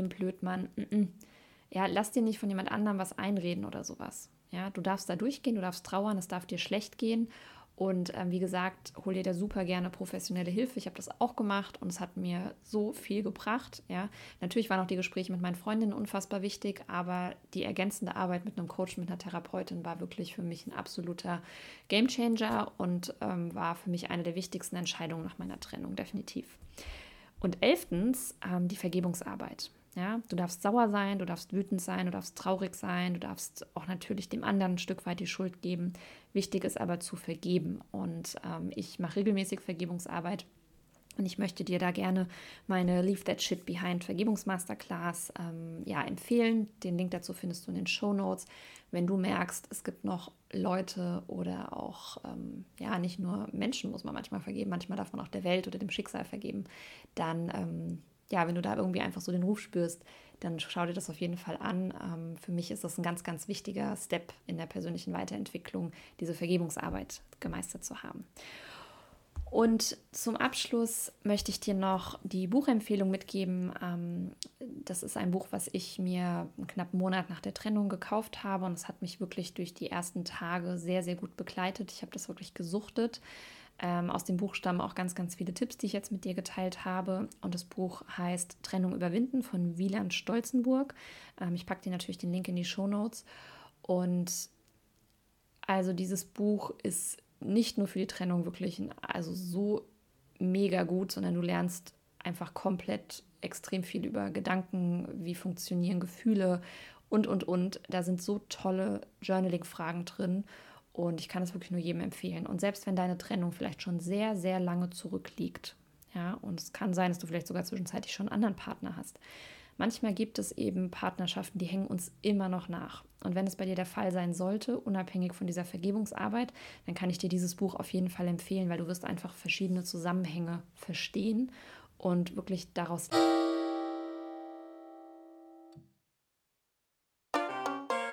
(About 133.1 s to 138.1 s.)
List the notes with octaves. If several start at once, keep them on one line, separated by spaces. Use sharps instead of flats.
D#4 E4 G4 A#4 C#5
D4 F4 D5
C3 G4
C#4
A#3 C5 C#5